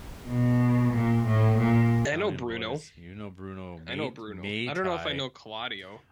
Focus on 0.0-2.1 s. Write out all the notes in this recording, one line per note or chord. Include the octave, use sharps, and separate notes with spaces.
B2
A#2
A2
A#2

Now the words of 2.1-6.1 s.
I know Bruno. boys. You know Bruno. I know Bruno. I don't know if I know Claudio.